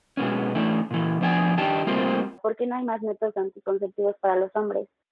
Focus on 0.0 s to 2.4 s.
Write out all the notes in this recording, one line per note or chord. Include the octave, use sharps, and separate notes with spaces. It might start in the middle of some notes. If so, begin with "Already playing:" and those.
B2 G#3 B3 C#4
E3 A3 C#4 D4
A#2 E3
F3 B3 D4 G5 G#5
D#3 G3 D4 G4 A5
G3 A3 A#3 C4 F4 C5